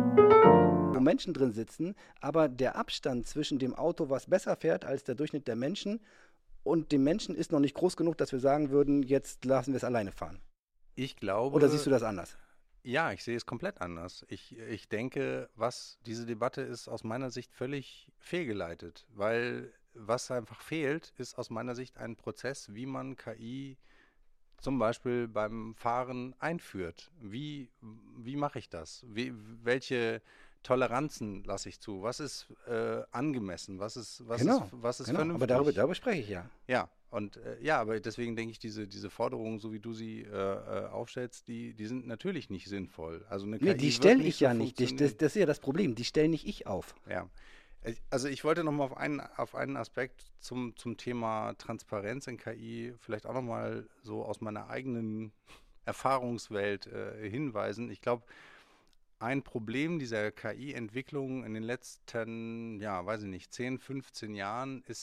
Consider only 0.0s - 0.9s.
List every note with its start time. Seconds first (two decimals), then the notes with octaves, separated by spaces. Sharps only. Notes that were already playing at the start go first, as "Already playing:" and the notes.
Already playing: A#2 F#3 B3
0.17 G#4
0.30 A4
0.42 F#2 D3 F3 A3 A#4